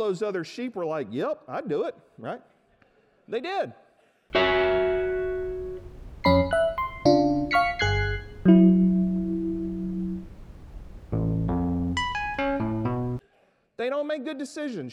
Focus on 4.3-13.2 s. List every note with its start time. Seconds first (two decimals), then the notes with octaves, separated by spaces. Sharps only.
4.35 F#4 C#5 E5
6.24 F2 C#4 B5 C7
6.51 E5 F#6
6.78 C6
7.05 C#3 D4 F4
7.51 F5 C#6 F6 B6 C#7
7.79 G1 G#4 F#6 G#6 C7
8.45 F#3 E4
11.12 A1
11.49 F2
11.97 B5
12.15 G#5
12.39 C#4
12.60 A2
12.85 B2